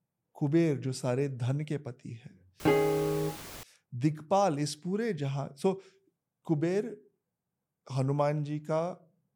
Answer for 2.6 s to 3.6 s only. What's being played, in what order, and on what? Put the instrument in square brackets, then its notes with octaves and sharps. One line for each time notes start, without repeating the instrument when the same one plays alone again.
[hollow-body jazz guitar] D#3 C#4 G#4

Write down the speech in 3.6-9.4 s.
दिगपाल इस पूरे जहाँ सो कुबेर हनुमान जी का